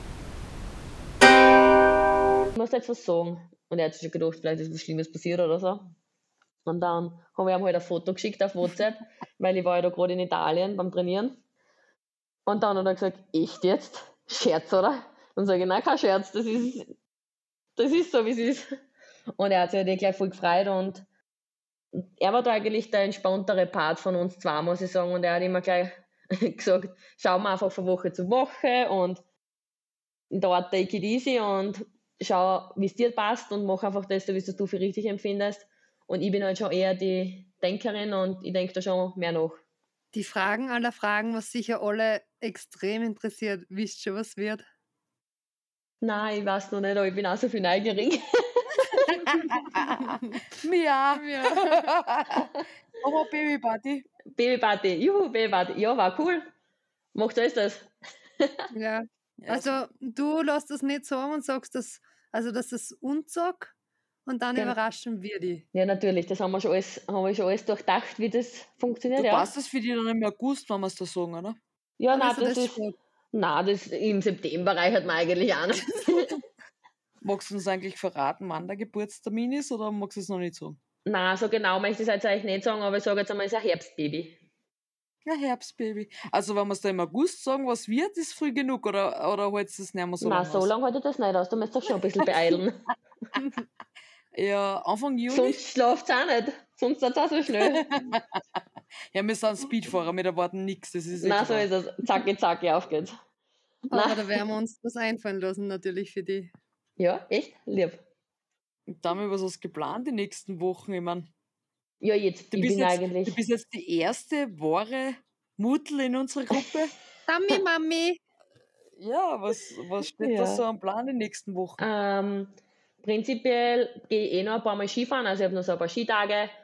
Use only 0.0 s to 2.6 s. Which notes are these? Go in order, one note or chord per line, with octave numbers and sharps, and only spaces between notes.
C4 D#4 G4 B4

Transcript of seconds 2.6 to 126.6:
muss jetzt was sagen. Und er hat sich schon gedacht, vielleicht ist was Schlimmes passiert oder so. Und dann habe ich ihm halt ein Foto geschickt auf WhatsApp, weil ich war ja da gerade in Italien beim Trainieren. Und dann hat er gesagt, echt jetzt? Scherz, oder? Dann sage ich, nein, kein Scherz, das ist, das ist so, wie es ist. Und er hat sich halt eh gleich voll gefreut und er war da eigentlich der entspanntere Part von uns zwei, muss ich sagen. Und er hat immer gleich gesagt, schauen wir einfach von Woche zu Woche und dort take it easy und schau, wie es dir passt und mach einfach das, wie es du für richtig empfindest. Und ich bin halt schon eher die Denkerin und ich denke da schon mehr nach. Die Fragen aller Fragen, was sicher alle extrem interessiert. Wisst ihr, was wird? Nein, ich weiß noch nicht, aber ich bin auch so viel neugierig. ja. ja. aber Babyparty. Babyparty, juhu, Babyparty. Ja, war cool. Macht alles das. ja, also du lässt das nicht sagen und sagst, dass, also dass das unsag und dann genau. überraschen wir die. Ja, natürlich, das haben wir schon alles, haben wir schon alles durchdacht, wie das funktioniert. Du ja. passt das für dich dann im August, wenn wir es da sagen, oder? Ja, nein, das, das, ist. Nein, das im September reicht mir eigentlich auch nicht. magst du uns eigentlich verraten, wann der Geburtstermin ist oder magst du es noch nicht sagen? Nein, so genau möchte ich es jetzt eigentlich nicht sagen, aber ich sage jetzt einmal, es ist ein Herbstbaby. Ja, Herbstbaby. Also, wenn wir es da im August sagen, was wird, ist früh genug oder, oder hält es das nicht mehr so Nein, lange so lange halte ich das nicht aus. Du musst doch schon ein bisschen beeilen. Ja, Anfang Juni. Sonst schlaft es auch nicht. Sonst ist es auch so schnell. Ja, wir sind Speedfahrer, wir erwarten nichts. Das ist eh Nein, so ist es. Zacki, zacki, auf geht's. Aber Nein. da werden wir uns was einfallen lassen, natürlich für die. Ja, echt? Lieb. Und da haben wir was geplant die nächsten Wochen. Ich mein, Ja, jetzt, du, ich bist bin jetzt, eigentlich. du bist jetzt die erste wahre Mutter in unserer Gruppe. Mami, Mami! ja, was, was steht Ja. da so am Plan die nächsten Wochen? Ähm, prinzipiell gehe ich eh noch ein paar Mal Skifahren. Also ich habe noch so ein paar Skitage.